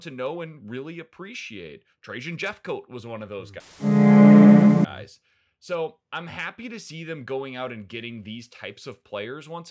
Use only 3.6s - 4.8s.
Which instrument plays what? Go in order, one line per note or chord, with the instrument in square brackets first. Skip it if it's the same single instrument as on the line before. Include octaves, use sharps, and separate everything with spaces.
[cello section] D3 F3 G#3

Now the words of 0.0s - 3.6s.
to know and really appreciate. Trajan Jeffcoat was one of those mm-hmm.